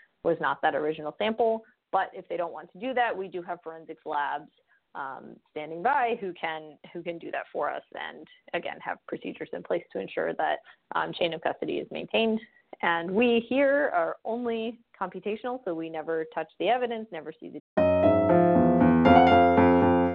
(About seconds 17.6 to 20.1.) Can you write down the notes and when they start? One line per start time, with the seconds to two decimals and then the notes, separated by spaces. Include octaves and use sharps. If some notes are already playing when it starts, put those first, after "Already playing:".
17.77 F#2 D#5
18.03 G#2 E5
18.29 F3
18.55 E2
18.80 E2
19.05 F2 F5
19.15 F#5
19.27 F2 F5
19.57 F2
19.82 F2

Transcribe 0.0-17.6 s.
was not that original sample. But if they don't want to do that, we do have forensics labs um, standing by who can who can do that for us, and again have procedures in place to ensure that um, chain of custody is maintained. And we here are only computational, so we never touch the evidence, never see the